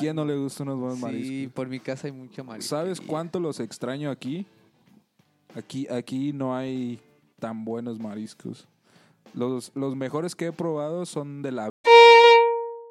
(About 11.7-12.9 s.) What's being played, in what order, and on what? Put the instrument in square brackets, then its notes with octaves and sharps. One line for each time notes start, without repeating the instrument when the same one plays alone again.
[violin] A#4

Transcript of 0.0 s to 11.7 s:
quién no le gustan unos buenos Sí, mariscos? por mi casa hay mucha marisco. ¿Sabes cuánto los extraño aquí? Aquí, aquí no hay tan buenos mariscos. Los, los mejores que he probado son de la